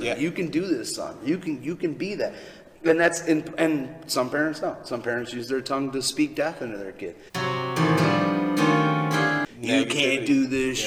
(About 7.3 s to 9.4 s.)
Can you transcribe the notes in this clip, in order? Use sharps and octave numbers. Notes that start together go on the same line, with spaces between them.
C3 F#3 F#4
E2 A2 D#3 C5
F3 G3 B3 D4 G4
D#3 A3 C4 C#4 F4 F#4
D3 E4 G4 G#4 F5 G5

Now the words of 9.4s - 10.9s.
You can't do this.